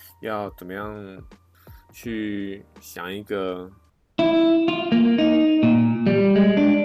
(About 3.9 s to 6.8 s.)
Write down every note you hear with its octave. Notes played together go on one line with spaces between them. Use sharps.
E4
F4
A#3
D#4
A#2
G3
G#3
D4